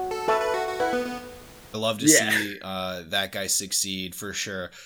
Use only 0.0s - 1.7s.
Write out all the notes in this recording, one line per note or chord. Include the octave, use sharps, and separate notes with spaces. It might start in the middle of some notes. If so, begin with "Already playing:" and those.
Already playing: F#4
A4
A4 B4 E5 A5 C#6
B4
F#4
F#4
E4 B4 F#5 B5
B3
B3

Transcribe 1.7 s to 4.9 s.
love to yeah. see uh, that guy succeed for sure.